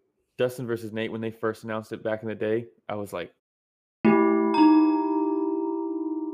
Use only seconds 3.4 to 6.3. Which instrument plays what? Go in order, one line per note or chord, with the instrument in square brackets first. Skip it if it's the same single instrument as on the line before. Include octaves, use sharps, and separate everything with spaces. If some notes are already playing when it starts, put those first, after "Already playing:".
[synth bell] A3 [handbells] E4 G4
[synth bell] D#4 A#5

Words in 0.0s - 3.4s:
Dustin versus Nate, when they first announced it back in the day, I was like,